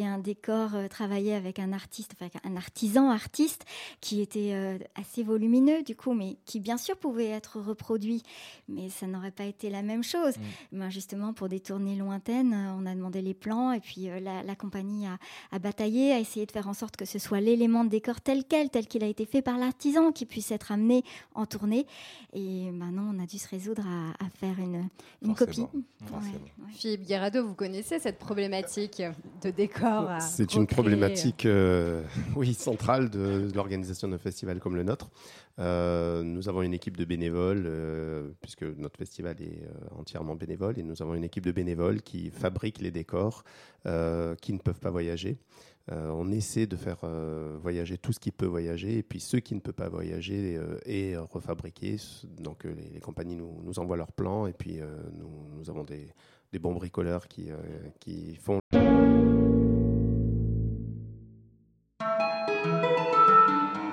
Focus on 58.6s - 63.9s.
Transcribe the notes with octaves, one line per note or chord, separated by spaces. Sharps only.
A1 A#3 C#4
A3
G#5
G#4
E3
B4
A5
A4
G3
D4
G#2